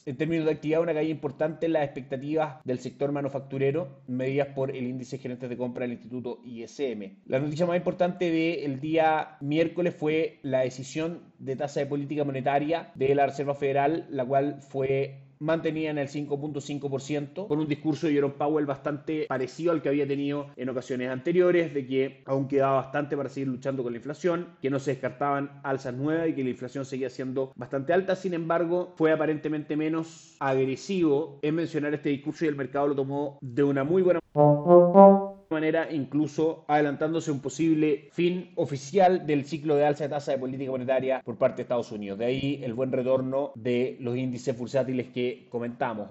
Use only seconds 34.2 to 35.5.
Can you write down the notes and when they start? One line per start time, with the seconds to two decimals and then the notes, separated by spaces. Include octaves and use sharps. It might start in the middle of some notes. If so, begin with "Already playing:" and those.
34.36 D3
34.65 F3
34.94 G3